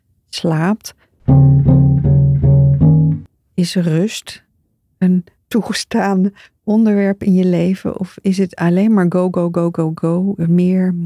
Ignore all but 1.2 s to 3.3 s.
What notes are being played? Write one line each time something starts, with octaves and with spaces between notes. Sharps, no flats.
D#2 C#3 F3 C4
D#2 C#3 F3 C4
D#2 C#3 F#3
D#2 C#3 F#3
F#2 D#3 A#3 C#4